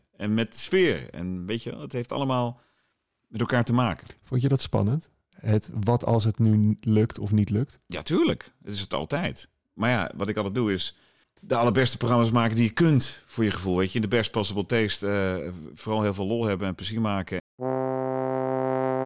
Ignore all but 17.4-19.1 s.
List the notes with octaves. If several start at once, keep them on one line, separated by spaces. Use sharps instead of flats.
C3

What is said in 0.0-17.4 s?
En met de sfeer. En weet je, het heeft allemaal met elkaar te maken. Vond je dat spannend? Het wat als het nu lukt of niet lukt? Ja, tuurlijk. Het is het altijd. Maar ja, wat ik altijd doe is de allerbeste programma's maken die je kunt voor je gevoel. Weet je, de best possible taste. eh, vooral heel veel lol hebben en plezier maken.